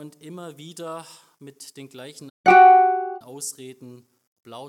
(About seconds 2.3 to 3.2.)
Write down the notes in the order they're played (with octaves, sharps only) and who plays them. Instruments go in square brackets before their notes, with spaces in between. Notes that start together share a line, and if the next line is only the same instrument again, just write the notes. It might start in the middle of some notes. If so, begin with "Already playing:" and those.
[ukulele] F#4 G4 F#5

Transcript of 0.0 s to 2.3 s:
und immer wieder mit den gleichen